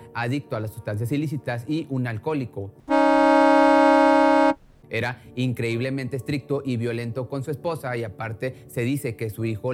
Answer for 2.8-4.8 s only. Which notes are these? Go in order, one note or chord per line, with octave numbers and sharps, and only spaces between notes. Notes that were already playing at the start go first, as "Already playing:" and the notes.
C#4 D#4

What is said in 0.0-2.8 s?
adicto a las sustancias ilícitas y un alcohólico.